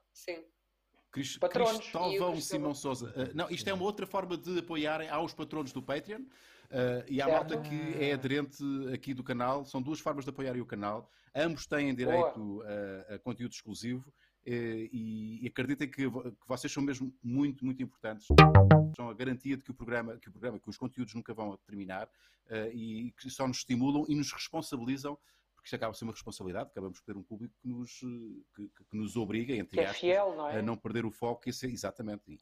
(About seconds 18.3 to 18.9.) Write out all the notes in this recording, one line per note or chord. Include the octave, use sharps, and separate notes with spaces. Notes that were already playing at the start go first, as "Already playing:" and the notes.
Already playing: D2
D#3 D#4 G4
G2
D#3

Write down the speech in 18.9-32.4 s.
São a garantia de que o programa, que, o programa, que os conteúdos nunca vão terminar e que só nos estimulam e nos responsabilizam porque isto acaba por ser uma responsabilidade, acabamos por ter um público que nos, que, que nos obriga, entre é aspas, fiel, não é? a não perder o foco, esse, exatamente.